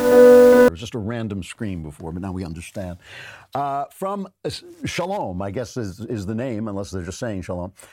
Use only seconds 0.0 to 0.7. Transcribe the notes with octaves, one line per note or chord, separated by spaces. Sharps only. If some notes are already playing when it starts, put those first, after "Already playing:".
Already playing: B3 D4
B3
B3